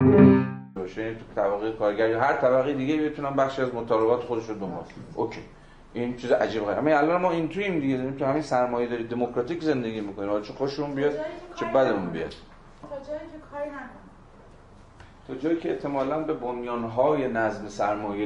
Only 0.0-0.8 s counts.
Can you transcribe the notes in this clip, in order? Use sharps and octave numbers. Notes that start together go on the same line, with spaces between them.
C3
G#3
G3
C3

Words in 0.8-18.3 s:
باشه. یعنی تو طبقه کارگر یا هر طبقه دیگه بتونن بخشی از مطالبات خودش رو دنبال اوکی. این چیز عجیب غریبه همین الان ما این تویم دیگه. داریم تو همین سرمایه داری دموکراتیک زندگی می‌کنیم. چه خوشمون بیاد چه بدمون بیاد. تا جایی که کاری تا جایی که احتمالاً به بنیانهای نظم سرمایه